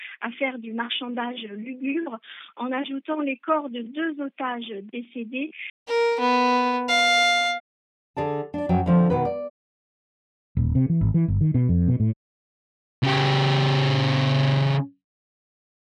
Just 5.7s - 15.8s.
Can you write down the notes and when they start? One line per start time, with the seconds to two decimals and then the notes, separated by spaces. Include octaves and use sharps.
5.88 A#4
6.20 B3
6.89 F5
8.17 D3 G#4 D5 A5
8.54 D4 D5
8.69 F#2 F#3 G5
8.86 D3 F3 C4
9.10 B2 D#3 B4
9.25 D5
10.57 D#1
10.75 C3
10.89 E3
11.01 G#1
11.14 E3
11.28 G1
11.41 D#3
11.55 B2
11.69 F2
11.88 B2
12.00 A2
13.03 C#3 G4